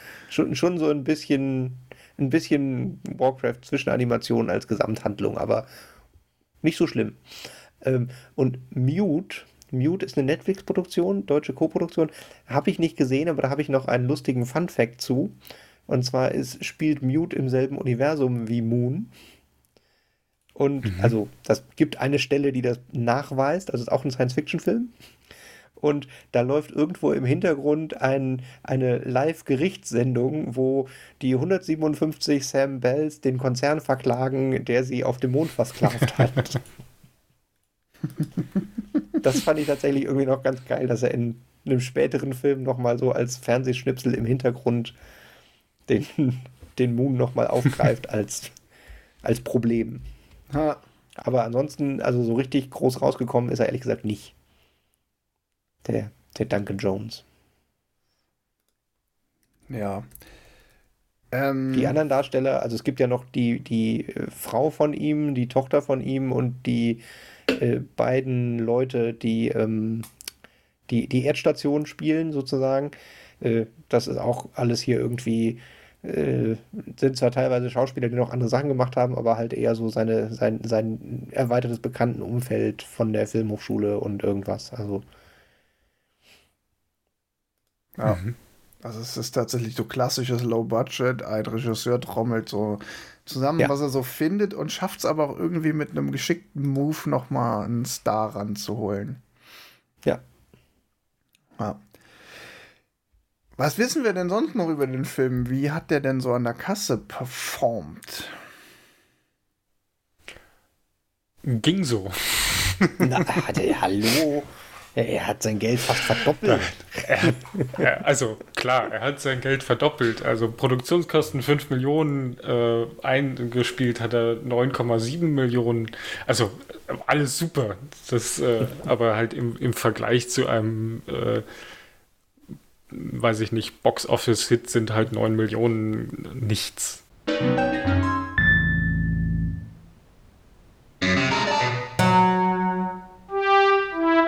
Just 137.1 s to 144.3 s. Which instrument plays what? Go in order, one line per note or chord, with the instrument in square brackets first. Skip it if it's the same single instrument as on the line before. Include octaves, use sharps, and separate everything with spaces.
[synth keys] A3 C#4 D#4 A#4 B4 D5
C3 F#3 B3
G#1 B3 C#5 G5 G6 E7
D#4 G#4 G#6 A#6
F#2 D#3 C#4 F6
C6 E6 G#6
[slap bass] A1 F2 C#3 [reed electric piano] A6
[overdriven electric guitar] F#2
C3
G#3 A#4
D5 A5
B2
[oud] F#3
[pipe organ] G4
E4